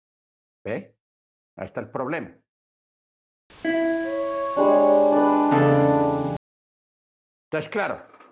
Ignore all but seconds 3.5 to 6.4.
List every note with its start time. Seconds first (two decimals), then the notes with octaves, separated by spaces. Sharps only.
3.65 E4
4.05 C#5
4.57 G3 G#3 D4
5.12 D4 B4 D5
5.51 E2 C#3 A4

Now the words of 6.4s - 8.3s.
Entonces, claro,